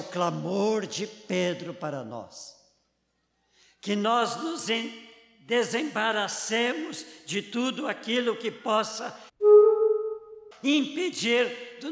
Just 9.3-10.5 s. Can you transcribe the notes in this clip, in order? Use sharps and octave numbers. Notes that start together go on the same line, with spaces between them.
G#4
A4